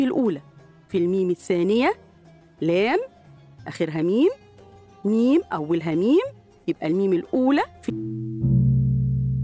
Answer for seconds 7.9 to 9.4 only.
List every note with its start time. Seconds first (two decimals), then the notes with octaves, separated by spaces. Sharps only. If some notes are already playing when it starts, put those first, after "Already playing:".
Already playing: B2 A3 E4
8.41 C2 C3 F#3 A3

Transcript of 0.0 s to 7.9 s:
الأولى. في الميم الثانية لام آخرها ميم ميم أولها ميم. يبقى الميم الأولى في